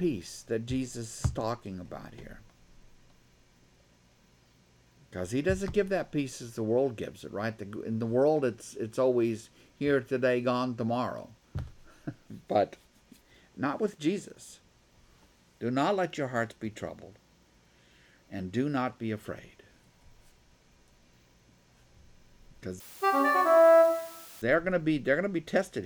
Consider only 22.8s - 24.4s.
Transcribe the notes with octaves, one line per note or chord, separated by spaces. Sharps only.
G4
C#4
D5
F#4
E4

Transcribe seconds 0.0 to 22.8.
peace that Jesus is talking about here. Because he doesn't give that peace as the world gives it, right? The, in the world, it's it's always here today, gone tomorrow. but not with Jesus. Do not let your hearts be troubled, and do not be afraid. Because